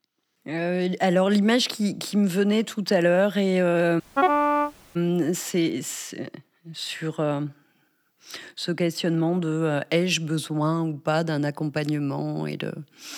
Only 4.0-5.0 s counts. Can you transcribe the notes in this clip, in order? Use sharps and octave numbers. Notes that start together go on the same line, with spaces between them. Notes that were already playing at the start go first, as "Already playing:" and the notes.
C#4
F#4
D4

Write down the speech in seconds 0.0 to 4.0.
Alors, l'image qui, qui, me venait tout à l'heure, et